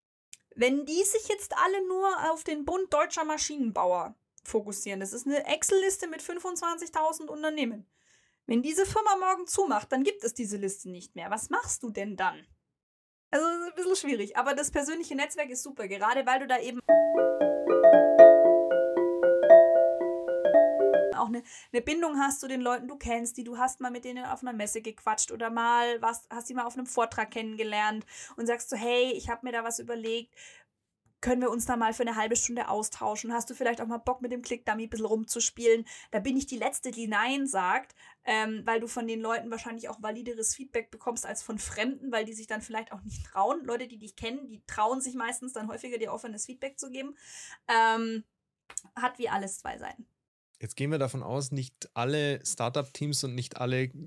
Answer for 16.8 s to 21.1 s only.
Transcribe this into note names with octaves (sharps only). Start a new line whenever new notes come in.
D4 E5
F4 A4 C5
D4 D5
F4 A4 C5
E5
D4 D5
F4 A4 C5 E5
F4
C5
F4
C5
D5
F4 E5
C5
F4
C5
D5
D4 E5
G4 C5
D5